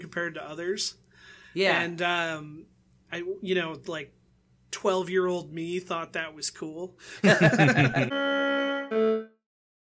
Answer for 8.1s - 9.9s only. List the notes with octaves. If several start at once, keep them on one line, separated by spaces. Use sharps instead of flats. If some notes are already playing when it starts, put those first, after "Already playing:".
Already playing: C#4
A3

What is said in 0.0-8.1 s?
compared to others. Yeah. And um, I, you know, like twelve year old me thought that was cool.